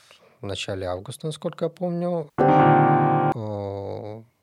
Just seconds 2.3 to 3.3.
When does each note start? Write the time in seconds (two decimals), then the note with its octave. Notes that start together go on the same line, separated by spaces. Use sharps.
2.38 D3 G3 C4 G4
2.48 D#3
2.59 A#2 D3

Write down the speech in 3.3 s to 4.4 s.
Э,